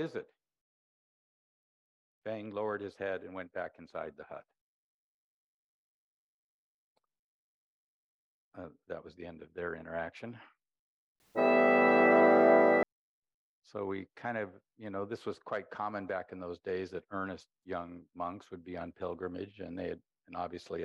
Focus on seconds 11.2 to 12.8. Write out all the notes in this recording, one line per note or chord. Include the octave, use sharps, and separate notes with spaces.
A2 E3 G3 B3 E5
E5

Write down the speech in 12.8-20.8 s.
So we kind of, you know, this was quite common back in those days that earnest young monks would be on pilgrimage, and they had, and obviously